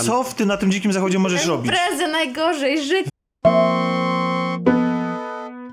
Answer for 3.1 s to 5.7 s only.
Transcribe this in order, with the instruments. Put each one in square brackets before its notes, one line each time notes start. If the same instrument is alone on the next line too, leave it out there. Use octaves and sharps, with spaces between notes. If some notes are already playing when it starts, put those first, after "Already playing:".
[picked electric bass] F3 A#3 [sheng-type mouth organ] C4 C6 C#6 [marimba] E5
[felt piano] B3 [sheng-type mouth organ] A4 D#5